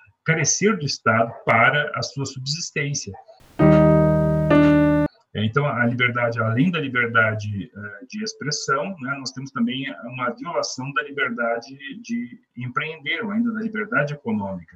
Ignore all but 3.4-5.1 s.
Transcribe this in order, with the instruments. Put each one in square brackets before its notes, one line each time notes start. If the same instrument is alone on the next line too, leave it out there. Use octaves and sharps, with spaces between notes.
[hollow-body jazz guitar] D#2 D#3 G3 [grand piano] D#4
[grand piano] D4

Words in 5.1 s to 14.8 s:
É, então, a liberdade, além da liberdade uh, de expressão, né, nós temos também uma violação da liberdade de empreender, ou ainda da liberdade econômica.